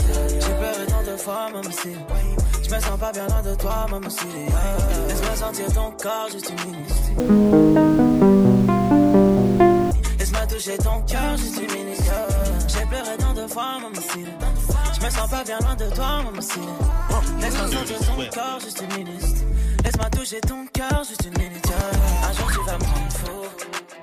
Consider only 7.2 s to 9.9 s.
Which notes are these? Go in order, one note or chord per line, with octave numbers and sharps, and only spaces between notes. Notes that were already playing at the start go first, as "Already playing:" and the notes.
Already playing: D#3 B3 D#4
G#3
D#3
D#4
B3
G3
B2
F4
D4
G3
B2
F4